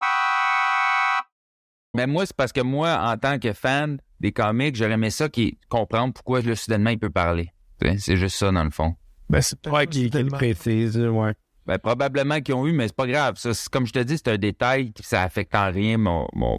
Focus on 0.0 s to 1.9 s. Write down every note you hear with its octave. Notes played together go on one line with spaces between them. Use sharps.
F#5 G5 B5 C#6 D#6 E6